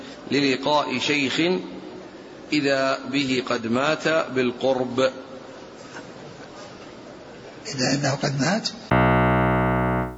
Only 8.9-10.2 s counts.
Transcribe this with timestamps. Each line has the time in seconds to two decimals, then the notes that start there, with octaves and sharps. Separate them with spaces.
8.91 B1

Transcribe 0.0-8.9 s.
للقاء شيخ إذا به قد مات بالقرب. إذا أنه قد مات؟